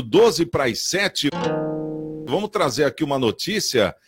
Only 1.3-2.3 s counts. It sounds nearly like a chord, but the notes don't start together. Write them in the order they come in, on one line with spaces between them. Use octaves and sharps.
F3 C#4 A3 B3 D#3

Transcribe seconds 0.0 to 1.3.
12 para as 7.